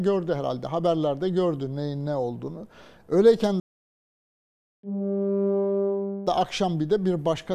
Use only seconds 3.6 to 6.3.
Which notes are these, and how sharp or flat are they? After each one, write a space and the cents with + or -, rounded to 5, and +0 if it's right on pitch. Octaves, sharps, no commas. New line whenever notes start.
G3 +15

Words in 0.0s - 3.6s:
gördü herhalde, haberlerde gördü neyin ne olduğunu. Öyleyken